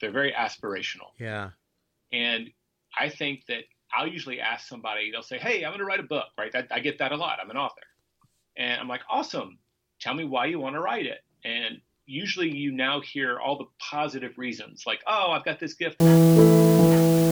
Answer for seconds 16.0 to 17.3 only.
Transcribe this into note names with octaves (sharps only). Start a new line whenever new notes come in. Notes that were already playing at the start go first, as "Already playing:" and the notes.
Already playing: E3
A3 E4
E3